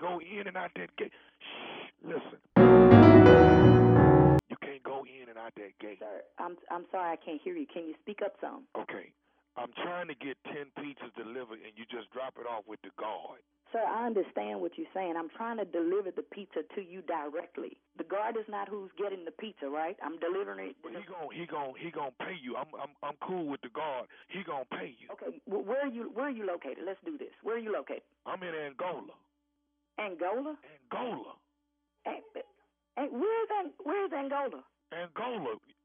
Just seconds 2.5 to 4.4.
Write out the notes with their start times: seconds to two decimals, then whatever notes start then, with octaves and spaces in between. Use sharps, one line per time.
2.56 B1 B2 F#3 A#3
2.91 G#1 G#2 F#3 A#3
3.03 E4
3.14 F#4
3.26 E2 D#3 F#3 B4
3.60 A#1 A#2 F#3
3.96 D#2 C#3 F#3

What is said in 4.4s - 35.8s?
you can't go in and out that gate. Sir, I'm I'm sorry, I can't hear you. Can you speak up some? Okay, I'm trying to get ten pizzas delivered, and you just drop it off with the guard. Sir, I understand what you're saying. I'm trying to deliver the pizza to you directly. The guard is not who's getting the pizza, right? I'm delivering it. But he gon' he gon' he gon' pay you. I'm I'm I'm cool with the guard. He gon' pay you. Okay, well, where are you? Where are you located? Let's do this. Where are you located? I'm in Angola. Angola? Angola. An- an- where's An- Where's Angola? Angola,